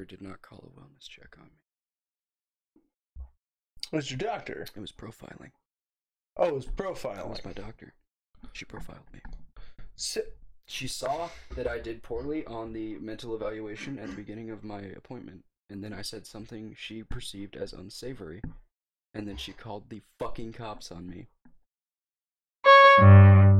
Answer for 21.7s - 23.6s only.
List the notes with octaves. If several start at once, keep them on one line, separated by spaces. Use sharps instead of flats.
C#5
G2